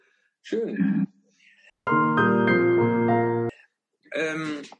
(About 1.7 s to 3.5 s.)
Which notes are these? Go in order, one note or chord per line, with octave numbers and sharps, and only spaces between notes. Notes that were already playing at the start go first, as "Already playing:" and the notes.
D#3 A#3 C6 F6
A#2 G3 A#3 D#6 G6
A#2 F3 C4 G6 C7
A#2 A#3
A#2 A#3 F5 A#5